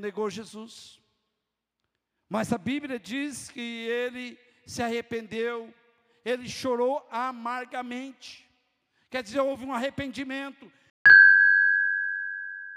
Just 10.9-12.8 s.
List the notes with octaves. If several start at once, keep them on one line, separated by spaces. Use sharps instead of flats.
G6 G#6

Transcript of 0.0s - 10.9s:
negou Jesus, mas a Bíblia diz que ele se arrependeu, ele chorou amargamente. Quer dizer, houve um arrependimento.